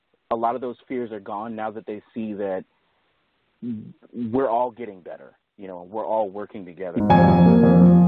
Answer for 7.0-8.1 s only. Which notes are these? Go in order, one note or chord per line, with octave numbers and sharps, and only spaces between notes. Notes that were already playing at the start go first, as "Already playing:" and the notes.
Already playing: G#2
F2 G#5
F2
A#3
F2
F3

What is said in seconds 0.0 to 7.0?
a lot of those fears are gone now that they see that we're all getting better. You know, we're all working together.